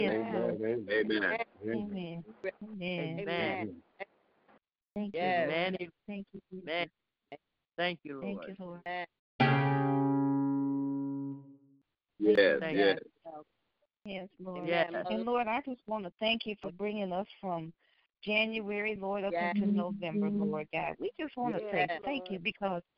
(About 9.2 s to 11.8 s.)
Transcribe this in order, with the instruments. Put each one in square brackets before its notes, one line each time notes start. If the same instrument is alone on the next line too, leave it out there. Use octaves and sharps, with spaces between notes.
[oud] C#3 C#4 G4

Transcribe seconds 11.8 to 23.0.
Yes, Thank yes. Yes, Lord. Yes. And Lord, I just want to thank you for bringing us from January, Lord, up Yes. into November, Lord God. We just want to say Yes, thank you because